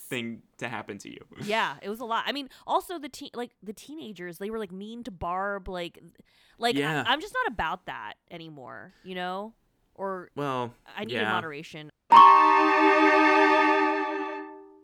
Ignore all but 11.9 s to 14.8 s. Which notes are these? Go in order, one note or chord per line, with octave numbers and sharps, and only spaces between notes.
D#4 G4 A5 A#5 C6 C#6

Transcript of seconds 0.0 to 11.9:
thing to happen to you. yeah, it was a lot. I mean, also the teen like the teenagers, they were like mean to Barb, like like Yeah. I, am just not about that anymore, you know? Or Well, I need yeah. moderation.